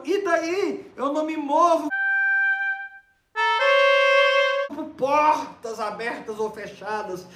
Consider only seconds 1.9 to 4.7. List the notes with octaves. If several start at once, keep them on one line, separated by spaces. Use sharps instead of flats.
G5
A4 A#5
C5 C#5